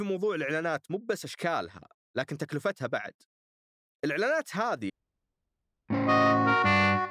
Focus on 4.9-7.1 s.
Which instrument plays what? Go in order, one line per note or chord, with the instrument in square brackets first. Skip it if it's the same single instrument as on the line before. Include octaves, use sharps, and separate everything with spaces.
[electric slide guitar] A2 C#4 C5
[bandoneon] F#4 [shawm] D#5
[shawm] A#4
[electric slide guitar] G2 [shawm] D4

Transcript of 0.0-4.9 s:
موضوع الإعلانات مو بس أشكالها لكن تكلفتها بعد. الإعلانات هذه